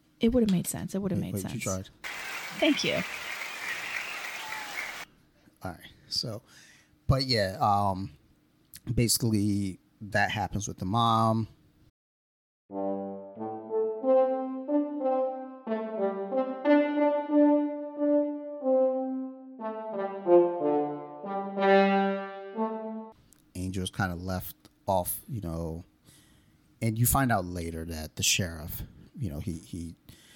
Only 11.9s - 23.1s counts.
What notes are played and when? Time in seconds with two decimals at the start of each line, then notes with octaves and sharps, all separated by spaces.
12.71 G2
13.36 A2
13.69 A3
14.02 C4
14.68 D4
15.00 C4
15.66 A3
15.98 G3
16.31 C4
16.65 D4
16.97 D4
17.29 D4
17.96 D4
18.61 C4
19.59 A3
19.93 G3
20.25 F3
20.59 D3
21.24 G3
21.57 G3
22.55 A3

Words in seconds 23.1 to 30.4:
Angel's kind of left off, you know, and you find out later that the sheriff, you know, he he